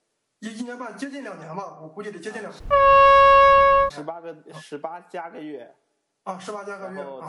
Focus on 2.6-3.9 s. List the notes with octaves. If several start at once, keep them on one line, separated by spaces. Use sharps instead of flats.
C#5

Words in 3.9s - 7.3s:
十八个十八加个月，啊，十八加个月然后啊。